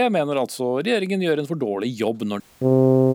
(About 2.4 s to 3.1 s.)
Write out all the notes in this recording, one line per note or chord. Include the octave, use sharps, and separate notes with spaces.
C3